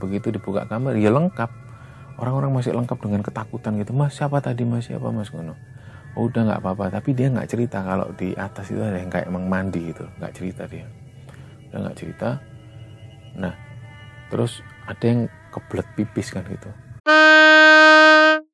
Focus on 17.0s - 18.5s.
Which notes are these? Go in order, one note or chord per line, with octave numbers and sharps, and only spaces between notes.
D#4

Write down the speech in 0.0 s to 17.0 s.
Begitu dibuka kamar ya lengkap. Orang-orang masih lengkap dengan ketakutan gitu. Mas siapa tadi? Mas siapa? Mas Gono oh udah nggak apa-apa. Tapi dia nggak cerita kalau di atas itu ada yang kayak emang mandi gitu. Nggak cerita dia. Udah nggak cerita. Nah terus ada yang kebelet pipis kan gitu.